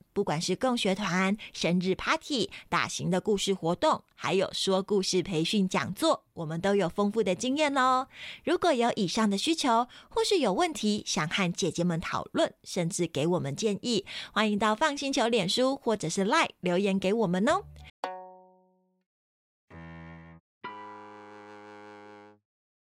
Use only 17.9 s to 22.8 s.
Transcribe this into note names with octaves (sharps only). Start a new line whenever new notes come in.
F#3
E2
G#2 G4 B5 F6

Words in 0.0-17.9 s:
不管是共学团、生日 party、大型的故事活动，还有说故事培训讲座，我们都有丰富的经验哦。如果有以上的需求，或是有问题想和姐姐们讨论，甚至给我们建议，欢迎到 FUN 星球脸书或者是 LINE 留言给我们哦。